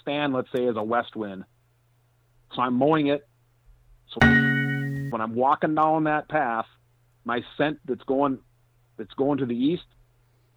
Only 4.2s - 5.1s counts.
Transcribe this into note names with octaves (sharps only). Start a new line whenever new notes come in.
C#3 A#3 F#5 A#6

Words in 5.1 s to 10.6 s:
when I'm walking down that path, my scent that's going that's going to the east